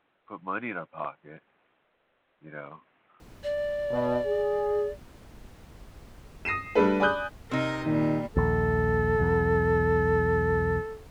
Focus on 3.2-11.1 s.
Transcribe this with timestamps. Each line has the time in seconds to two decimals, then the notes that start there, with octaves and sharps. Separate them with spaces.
3.43 D5
3.91 B2
4.26 G#4
6.45 D#6 A#6 C7 D#7 E7
6.75 G3 A3 D4 A4 B4
7.00 D5 G#5 B5 D#6 F#6 G6
7.51 C3 D#4 A#4 D#5
7.86 A#2 D#3 G3
8.37 A#1 D#2 A4
9.18 B1 E2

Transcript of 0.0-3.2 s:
put money in our pocket, you know.